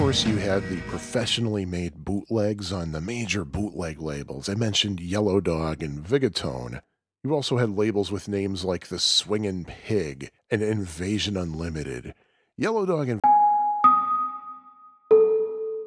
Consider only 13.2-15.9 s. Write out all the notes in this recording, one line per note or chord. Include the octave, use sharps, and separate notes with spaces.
G#5
D#6
A4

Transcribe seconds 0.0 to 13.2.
course, you had the professionally made bootlegs on the major bootleg labels. I mentioned Yellow Dog and Vigotone. You also had labels with names like The Swingin' Pig and Invasion Unlimited. Yellow Dog and